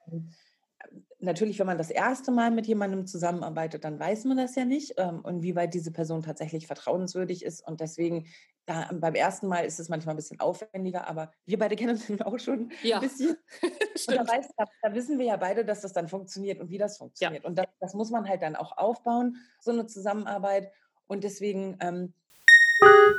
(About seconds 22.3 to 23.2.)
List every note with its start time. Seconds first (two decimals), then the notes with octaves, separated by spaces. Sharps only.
22.48 A#6
22.82 G4 G#4 D#6 F#6